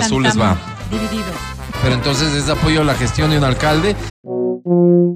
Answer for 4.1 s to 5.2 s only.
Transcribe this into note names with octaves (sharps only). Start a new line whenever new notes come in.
B2 F#3
F3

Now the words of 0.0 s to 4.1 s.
azules va. Dividido. Pero entonces es apoyo a la gestión de un alcalde